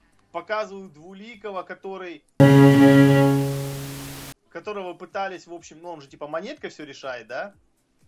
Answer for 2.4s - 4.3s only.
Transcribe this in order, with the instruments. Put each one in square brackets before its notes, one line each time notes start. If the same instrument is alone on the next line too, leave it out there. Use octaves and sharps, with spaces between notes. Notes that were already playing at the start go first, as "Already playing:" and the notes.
Already playing: [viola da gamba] C#3 C#4
C#3 C#4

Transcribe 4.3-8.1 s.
которого пытались, в общем, ну, он же типа монеткой все решает, да?